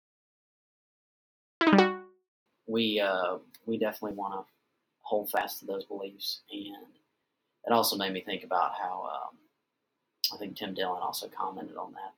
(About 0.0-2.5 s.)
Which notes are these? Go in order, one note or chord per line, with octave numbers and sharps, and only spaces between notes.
E4
D#4
G3
F#4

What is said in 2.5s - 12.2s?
we uh, we definitely want to hold fast to those beliefs, and it also made me think about how um, I think Tim Dillon also commented on that.